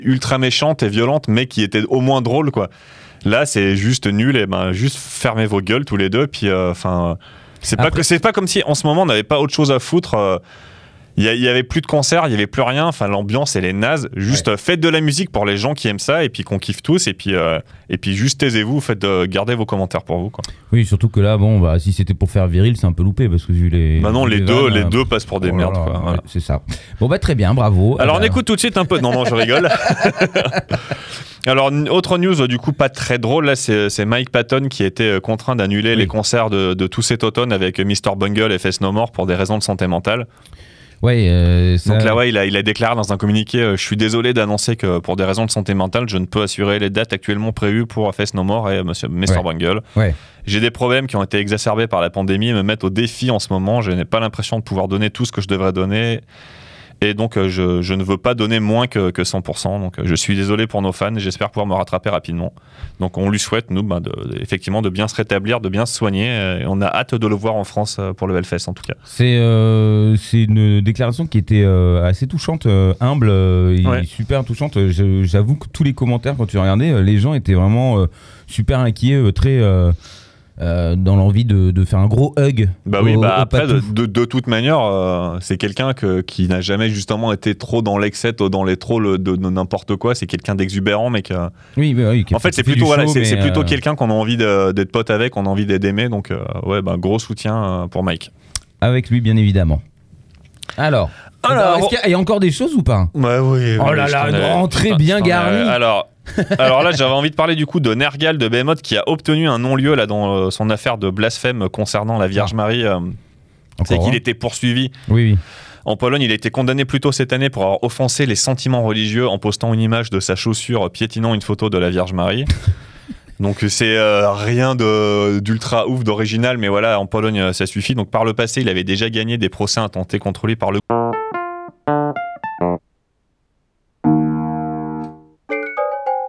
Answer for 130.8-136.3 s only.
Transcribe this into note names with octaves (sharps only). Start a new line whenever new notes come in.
A#2
A4
F4
D3
F5
A5
F2
D#2
D4 A4 C#5 C7 D7
F#6 C#7
B4 C5 D5 G#5 D#6
C#5 G#5
C5 G5 G#5